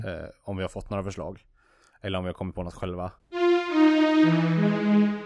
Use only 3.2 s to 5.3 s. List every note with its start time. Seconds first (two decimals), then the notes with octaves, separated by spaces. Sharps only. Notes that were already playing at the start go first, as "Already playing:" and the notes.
3.31 F4
3.68 D#4
4.22 E3
4.55 G#3